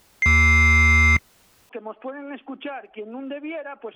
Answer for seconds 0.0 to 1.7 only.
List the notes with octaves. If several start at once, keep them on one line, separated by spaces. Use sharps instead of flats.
D#2 C7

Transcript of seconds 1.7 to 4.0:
que nos pueden escuchar quien no debiera, pues